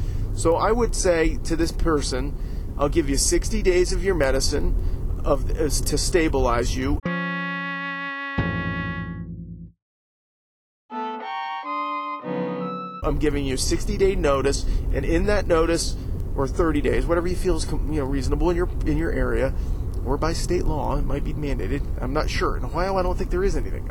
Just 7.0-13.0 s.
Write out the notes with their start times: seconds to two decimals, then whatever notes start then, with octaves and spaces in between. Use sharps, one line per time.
7.05 F3 C#4
8.38 A1 F2 G#2
10.91 A3 B3 A4
11.22 G5 A#5 C#6
11.66 D4 C6 D#6
12.22 D3 F3 F#3 B3 C#4 D#4
12.62 E6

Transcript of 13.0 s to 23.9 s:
I'm giving you 60 day notice, and in that notice, or 30 days, whatever you feel is you know reasonable in your in your area, or by state law, it might be mandated. I'm not sure. In Ohio, I don't think there is anything.